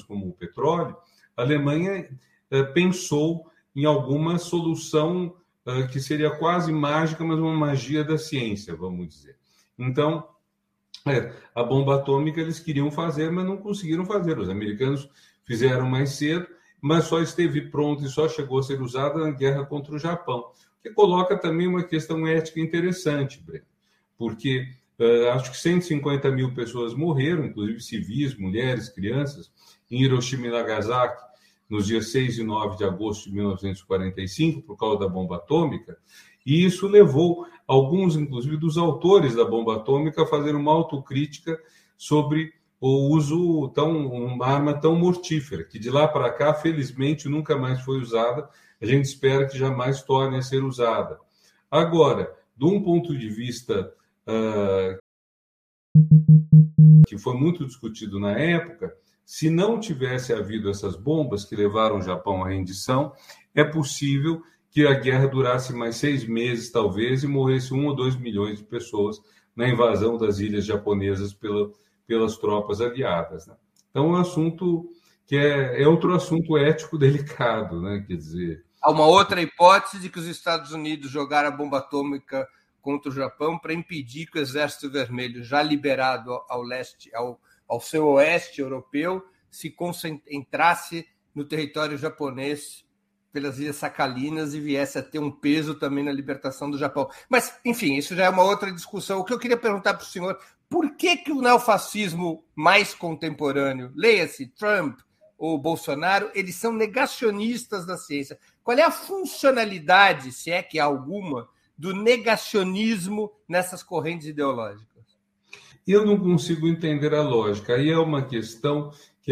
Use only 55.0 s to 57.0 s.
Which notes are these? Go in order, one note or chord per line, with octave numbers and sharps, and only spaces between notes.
D#3
D#3
D#3
D#3
D#3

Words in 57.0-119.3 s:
que foi muito discutido na época, se não tivesse havido essas bombas que levaram o Japão à rendição, é possível que a guerra durasse mais seis meses, talvez, e morresse um ou dois milhões de pessoas na invasão das ilhas japonesas pela, pelas tropas aliadas. Né? Então, um assunto que é, é outro assunto ético delicado, né? Quer dizer. Há uma outra hipótese de que os Estados Unidos jogaram a bomba atômica contra o Japão para impedir que o Exército Vermelho, já liberado ao leste, ao, ao seu oeste europeu, se concentrasse no território japonês pelas Ilhas Sacalinas e viesse a ter um peso também na libertação do Japão. Mas, enfim, isso já é uma outra discussão. O que eu queria perguntar para o senhor, por que, que o neofascismo mais contemporâneo, leia-se Trump ou Bolsonaro, eles são negacionistas da ciência? Qual é a funcionalidade, se é que há alguma, do negacionismo nessas correntes ideológicas? Eu não consigo entender a lógica. Aí é uma questão que